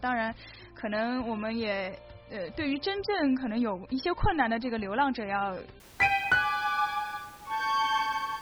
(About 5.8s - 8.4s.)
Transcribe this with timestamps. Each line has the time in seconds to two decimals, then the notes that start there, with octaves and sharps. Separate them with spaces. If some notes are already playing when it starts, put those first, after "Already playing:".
6.00 G5 B6 D7 D#7
6.32 G#5 D6 F#6
7.50 A5 C#6 G6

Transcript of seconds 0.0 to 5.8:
当然，可能我们也呃，对于真正可能有一些困难的这个流浪者，要